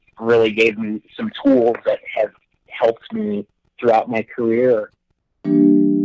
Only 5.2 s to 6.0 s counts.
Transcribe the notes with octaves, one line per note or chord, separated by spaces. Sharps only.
E3 G3 A#3 D4 G4